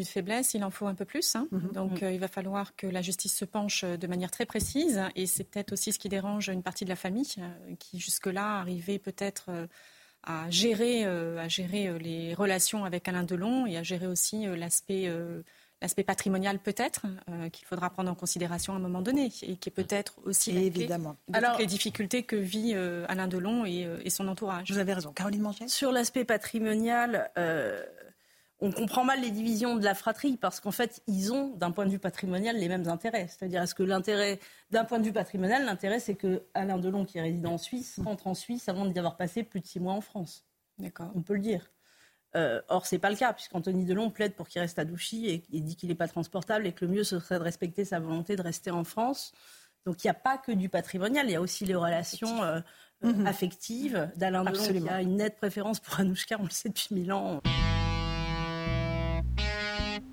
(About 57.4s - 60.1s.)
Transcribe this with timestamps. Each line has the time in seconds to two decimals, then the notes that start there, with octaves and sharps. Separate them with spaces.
57.45 C3 E3
57.58 G1 D#3
58.67 B1
59.38 G#3
59.79 C4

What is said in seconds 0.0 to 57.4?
de faiblesse, il en faut un peu plus. Hein. Mhm. Donc, mhm. Euh, il va falloir que la justice se penche de manière très précise. Et c'est peut-être aussi ce qui dérange une partie de la famille, euh, qui jusque-là arrivait peut-être euh, à gérer, à gérer les relations avec Alain Delon et à gérer aussi l'aspect l'aspect patrimonial peut-être qu'il faudra prendre en considération à un moment donné et qui est peut-être aussi évidemment Alors, les difficultés que vit Alain Delon et, son entourage. Vous avez raison, Caroline Manger. Sur l'aspect patrimonial, on comprend mal les divisions de la fratrie parce qu'en fait, ils ont, d'un point de vue patrimonial, les mêmes intérêts. C'est-à-dire, est-ce que l'intérêt, d'un point de vue patrimonial, l'intérêt, c'est que Alain Delon, qui est résident en Suisse, rentre en Suisse avant d'y avoir passé plus de six mois en France. D'accord. On peut le dire. Euh, or, ce n'est pas le cas, puisqu'Anthony Delon plaide pour qu'il reste à Douchy et, et dit qu'il n'est pas transportable et que le mieux, ce serait de respecter sa volonté de rester en France. Donc, il n'y a pas que du patrimonial, il y a aussi les relations euh, mhm. affectives d'Alain Delon, qui a une nette préférence pour Anouchka, on le sait depuis mille ans, on